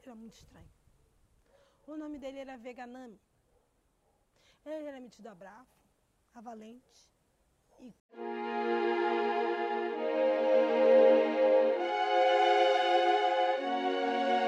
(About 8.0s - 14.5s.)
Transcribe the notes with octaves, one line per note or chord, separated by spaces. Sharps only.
A#3 F4 G#4
A#3 D#4 G#4 C5
F4 G#4 C5 F#5
A#3 C#4 F#4 C#5 F#5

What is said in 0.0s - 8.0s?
era muito estranho. O nome dele era Veganami. Ele era metido a bravo, a valente e